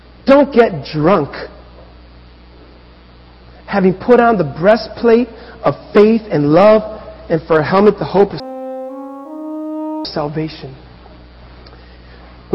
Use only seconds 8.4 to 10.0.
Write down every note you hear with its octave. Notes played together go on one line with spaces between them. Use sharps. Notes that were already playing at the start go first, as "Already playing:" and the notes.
Already playing: C4
C#4
D#4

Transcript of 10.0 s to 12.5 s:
salvation. A